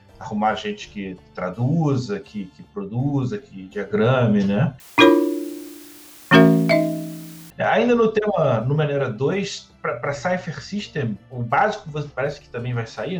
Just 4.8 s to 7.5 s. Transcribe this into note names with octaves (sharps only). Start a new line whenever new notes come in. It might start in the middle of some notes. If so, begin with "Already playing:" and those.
D4 E4 F4 A#4 C#5 B5
E3 A3 C#4 F#4 A#4 E5
D#4 D#5 E5